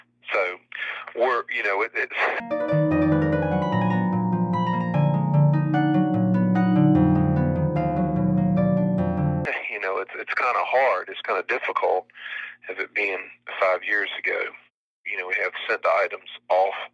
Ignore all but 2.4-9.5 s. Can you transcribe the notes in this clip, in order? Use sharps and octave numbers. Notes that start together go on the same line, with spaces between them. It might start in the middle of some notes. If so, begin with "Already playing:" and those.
Already playing: A#3
D#4 D5
B4
D#3 D5
F2 D#5
D5
G#3 B4
A#4
D4 B4
G#5
F#3 F#5
B5
A#2 A#5
G#5
B3 A#5
A#2
F3
A#2 B5
A#5
A#3
A#5
D3 G#5
G#3
D3
D#4
D4 F#5
F#3
A#2
B3
D#4 F#5
D3
F2
G#3
B3
D#3
D#2 F5
F#3
B2
A#3
B2 D5
D4
F2
D3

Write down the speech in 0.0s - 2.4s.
So, we're you know it, it's